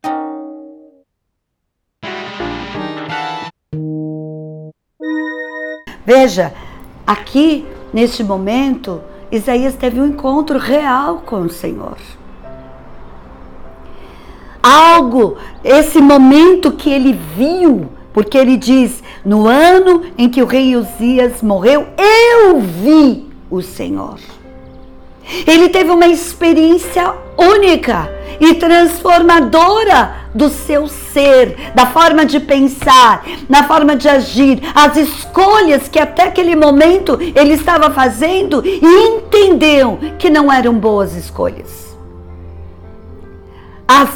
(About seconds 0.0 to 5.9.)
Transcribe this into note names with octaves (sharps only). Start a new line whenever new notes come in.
C#4 D#4 A#4 D#5 F#5 G5
G3 G#3 E4 F#4
A#1 D4 F4 G#5
D#3 D4 D#4 G4 G#4
E3 F5 F#5 A5
D#3
D#4 B4 A#6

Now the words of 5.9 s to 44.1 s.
Veja, aqui neste momento, Isaías teve um encontro real com o Senhor algo, esse momento que ele viu, porque ele diz: no ano em que o rei Uzias morreu, eu vi o Senhor. Ele teve uma experiência única e transformadora do seu ser, da forma de pensar, na forma de agir, as escolhas que até aquele momento ele estava fazendo e entendeu que não eram boas escolhas. As